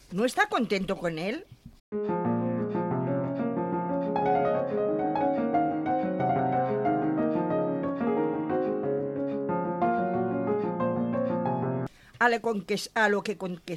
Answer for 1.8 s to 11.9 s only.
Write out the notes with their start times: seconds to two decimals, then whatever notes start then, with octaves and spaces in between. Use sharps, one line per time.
1.92 G#3
2.09 F3
2.25 A#2
2.41 C4
2.58 G#3
2.75 F3
2.91 C3
3.07 C#4
3.24 C#4
3.39 A#3
3.56 F3
3.72 F3
3.89 C#4
4.06 G#3
4.16 G#5
4.22 C#3 F#5
4.35 C#3 F5
4.45 D#5
4.54 C4 C#5
4.71 G#3
4.77 D#5
4.88 D#3
4.99 F#5
5.04 D#3
5.15 G#5
5.21 C#4 F#5
5.38 A#3
5.53 D#3 F5
5.71 D#3
5.86 C4 F#5
6.03 F#3
6.19 C3 F#5
6.29 F5
6.36 C3 F#5
6.52 C4 F#5
6.69 G#3
6.85 D#3 F5
7.02 D#3
7.17 A#3 D#5
7.35 F3
7.50 C#3 D#5
7.67 C#4
7.83 C#4 C#5
8.01 A#3
8.07 G#4
8.16 D#3 A#4
8.33 D#3
8.49 C4 F#4
8.66 G#3
8.83 C#3
8.99 C#3
9.16 C#4
9.31 G#3
9.49 F3
9.65 F3
9.81 A#3 F4
9.98 F#3
10.14 A#2 F#4
10.31 C#4
10.47 G#3 G#4
10.63 F3
10.80 A#2 C5
10.96 A#2
11.13 C4 C#5
11.30 F3
11.46 C3 G#5
11.62 C3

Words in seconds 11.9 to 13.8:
A lo, que